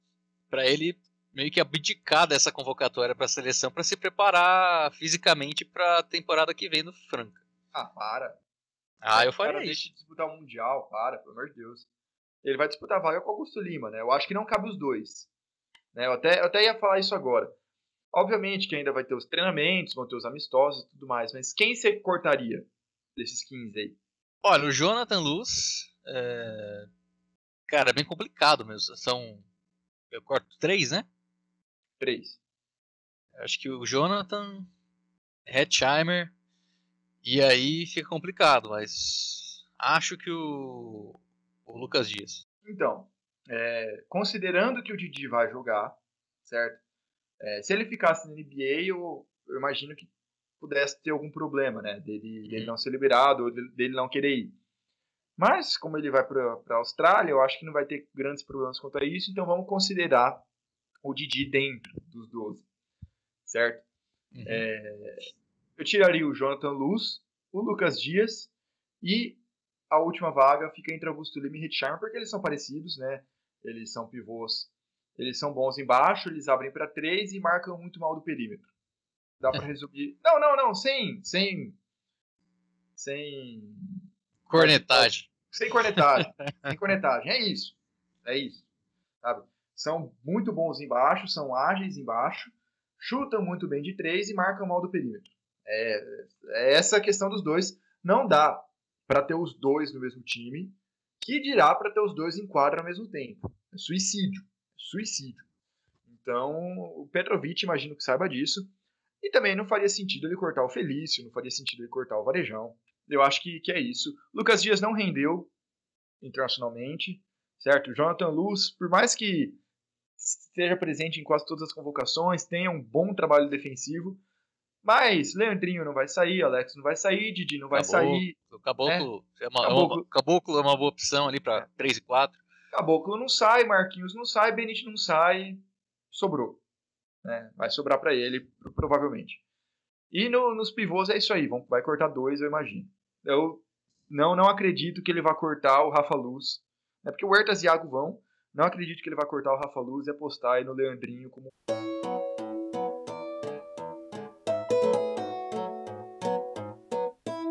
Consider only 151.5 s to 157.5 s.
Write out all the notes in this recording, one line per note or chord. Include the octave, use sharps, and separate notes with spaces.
A2 C#5
F#3 B3
A2
F#3 B3
E2 D5
D3 G#3
E2
D3 G#3
G#2 E5
B4
F#3 A3
G#4
G#2 F#4
F#3 A3
G#2
F#3 B3
G#2
F#3 B3
E4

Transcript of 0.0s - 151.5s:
para ele meio que abdicar dessa convocatória para a seleção para se preparar fisicamente para a temporada que vem no Franca. Ah, para. Ah, eu faria isso. Deixa de disputar o Mundial, para, pelo amor de Deus. Ele vai disputar a vaga com o Augusto Lima, né? Eu acho que não cabe os dois. Né? Eu, até, eu até ia falar isso agora. Obviamente que ainda vai ter os treinamentos, vão ter os amistosos e tudo mais, mas quem você cortaria desses 15 aí? Olha, o Jonathan Luz. É... Cara, é bem complicado mesmo. São. Eu corto três, né? Três. Acho que o Jonathan, Hetzheimer. E aí fica complicado, mas. Acho que o. O Lucas Dias. Então, é... considerando que o Didi vai jogar, certo? É, se ele ficasse na NBA, eu, eu, imagino que pudesse ter algum problema, né? Dele, dele não ser liberado, ou dele, não querer ir. Mas, como ele vai para a Austrália, eu acho que não vai ter grandes problemas quanto a isso, então vamos considerar o Didi dentro dos 12, certo? Uhum. É, eu tiraria o Jonathan Luz, o Lucas Dias e a última vaga fica entre Augusto Lima e Richard, porque eles são parecidos, né? Eles são pivôs eles são bons embaixo, eles abrem para três e marcam muito mal do perímetro. Dá para resumir. Não, não, não, sem. Sem. Sem. Cornetagem. Sem cornetagem. sem cornetagem. É isso. É isso. Sabe? São muito bons embaixo, são ágeis embaixo, chutam muito bem de três e marcam mal do perímetro. É, é essa a questão dos dois. Não dá para ter os dois no mesmo time, que dirá para ter os dois em quadra ao mesmo tempo. É suicídio suicídio. Então, o Petrovic, imagino que saiba disso. E também não faria sentido ele cortar o Felício, não faria sentido ele cortar o Varejão. Eu acho que, que é isso. Lucas Dias não rendeu. internacionalmente, certo? Jonathan Luz, por mais que esteja presente em quase todas as convocações, tenha um bom trabalho defensivo, mas Leandrinho não vai sair, Alex não vai sair, Didi não vai Caboclo, sair. Caboclo, é. É uma, Caboclo. Uma, Caboclo é uma boa opção ali para 3 e 4. Caboclo não sai, Marquinhos não sai, Benite não sai, sobrou. Né? Vai sobrar para ele, provavelmente. E no, nos pivôs é isso aí, vão, vai cortar dois, eu imagino. Eu não, não acredito que ele vá cortar o Rafa Luz, né? porque o Huertas e Iago vão. Não acredito que ele vá cortar o Rafa Luz e apostar aí no Leandrinho como